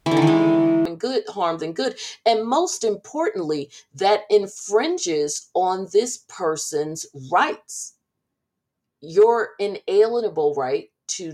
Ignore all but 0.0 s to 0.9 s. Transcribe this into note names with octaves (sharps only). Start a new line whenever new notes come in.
E3
D3
D#3
E3
G#3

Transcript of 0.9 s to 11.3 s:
and good harm than good and most importantly that infringes on this person's rights your inalienable right to